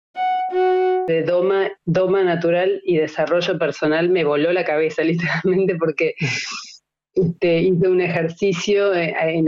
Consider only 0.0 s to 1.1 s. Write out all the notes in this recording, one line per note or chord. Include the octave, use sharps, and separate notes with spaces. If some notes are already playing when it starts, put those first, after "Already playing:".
F#5
F#4